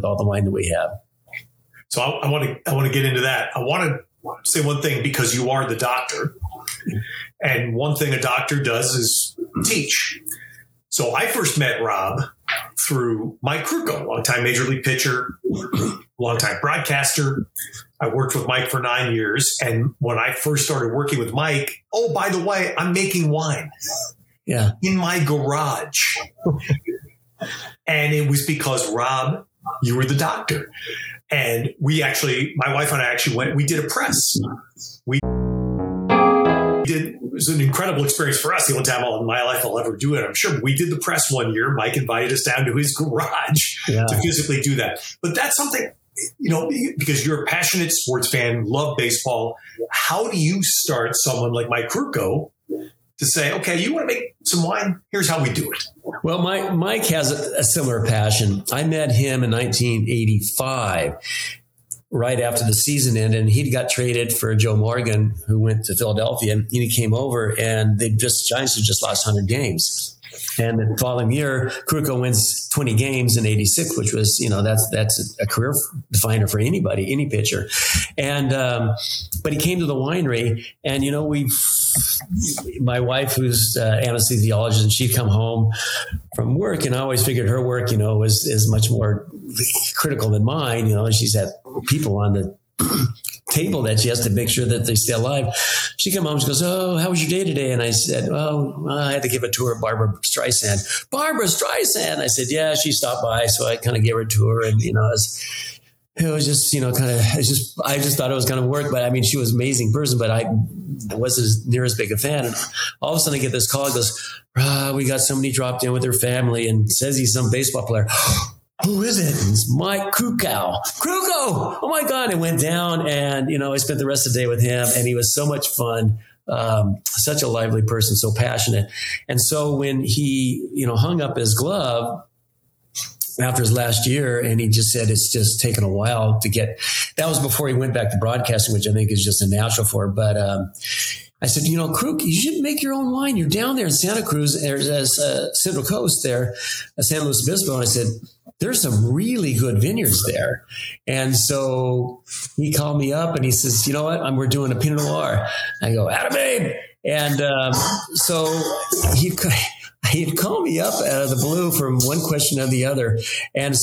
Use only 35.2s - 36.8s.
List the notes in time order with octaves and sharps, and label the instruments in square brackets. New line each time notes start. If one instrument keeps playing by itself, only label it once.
[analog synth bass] B1
F#2
[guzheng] A#3 C4 G#4
[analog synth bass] E2 [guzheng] E4 G#4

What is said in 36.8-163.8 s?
did, it was an incredible experience for us. The only time in my life I'll ever do it, I'm sure. We did the press one year. Mike invited us down to his garage yeah. to physically do that. But that's something you know, because you're a passionate sports fan, love baseball. How do you start someone like Mike Krukow to say, okay, you want to make some wine? Here's how we do it. Well, Mike, Mike has a, a similar passion. I met him in 1985 right after the season ended and he got traded for Joe Morgan, who went to Philadelphia and he came over and they just, Giants had just lost 100 games. And the following year, Krukow wins 20 games in 86, which was, you know, that's, that's a career definer for anybody, any pitcher. And, um, but he came to the winery and, you know, we, my wife, who's uh, anesthesiologist, and she'd come home from work and I always figured her work, you know, was, is much more critical than mine, you know, she's had people on the table that she has to make sure that they stay alive. She came home, she goes, Oh, how was your day today? And I said, Oh, I had to give a tour of Barbra Streisand. Barbra Streisand. I said, Yeah, she stopped by. So I kind of gave her a tour and, you know, it was, it was just, you know, kind of, just, I just thought it was going to work. But I mean, she was an amazing person, but I wasn't as near as big a fan. And all of a sudden I get this call, goes, ah, we got somebody dropped in with their family and says he's some baseball player who is it? it's Mike Krukow. Krukow! Oh my God. It went down and, you know, I spent the rest of the day with him and he was so much fun. Um, such a lively person, so passionate. And so when he, you know, hung up his glove after his last year and he just said it's just taken a while to get, that was before he went back to broadcasting, which I think is just a natural for. But, um, I said, you know, Kruk, you should make your own wine. You're down there in Santa Cruz, there's uh, Central Coast there, uh, San Luis Obispo. And I said, there's some really good vineyards there. And so he called me up and he says, you know what? I'm, we're doing a Pinot Noir. I go, Adam babe. And um, so he, he'd call me up out of the blue from one question to the other. And as